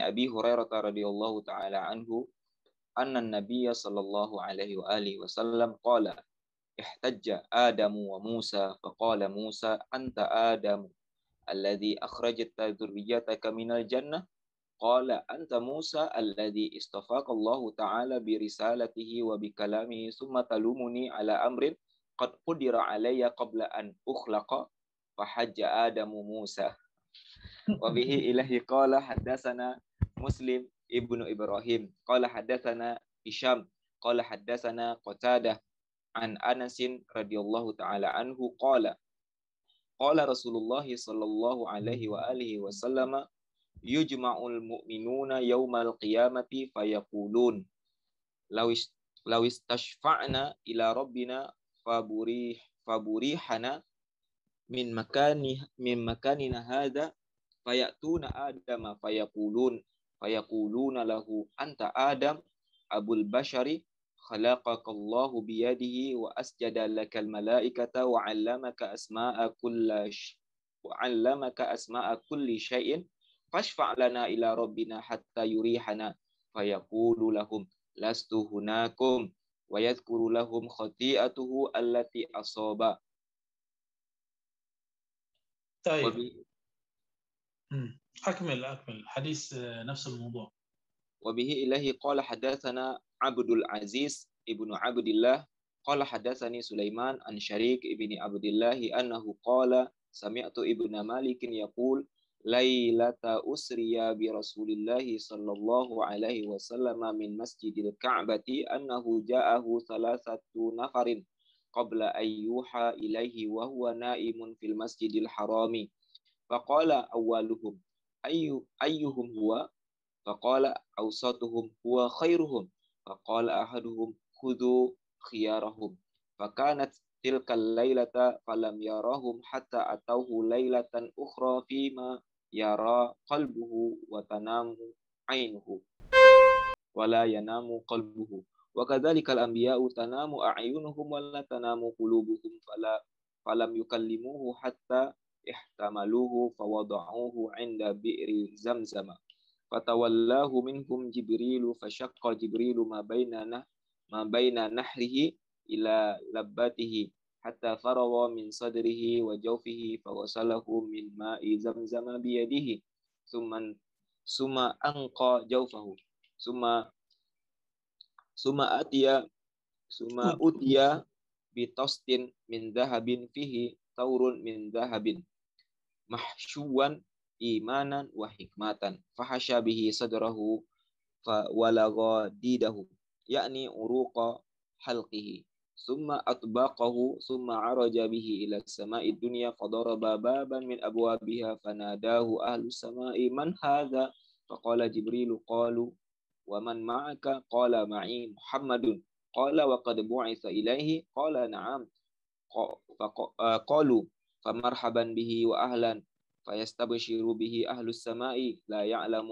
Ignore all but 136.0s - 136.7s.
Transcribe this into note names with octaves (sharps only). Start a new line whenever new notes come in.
C5